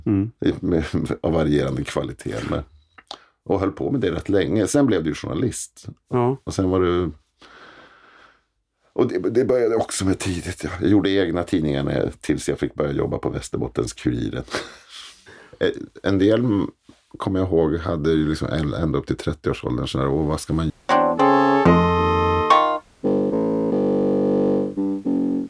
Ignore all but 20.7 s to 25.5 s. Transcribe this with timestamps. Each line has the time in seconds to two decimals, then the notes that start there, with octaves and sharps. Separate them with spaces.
20.89 E2 F#3 C4 D4
21.19 C#3 C4 G#4 A4 C#5
21.65 F1 F2 G#3 A4 D#5 C6
21.97 D#2
22.50 D#3 F4 C#6
23.04 G1
23.32 A1
23.72 G1
24.77 G2
25.05 F#1